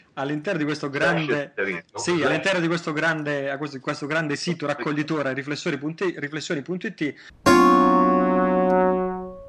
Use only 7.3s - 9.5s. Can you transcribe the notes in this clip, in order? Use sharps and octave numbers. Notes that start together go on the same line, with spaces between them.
F#3 B3 C4 D4 F4 C#5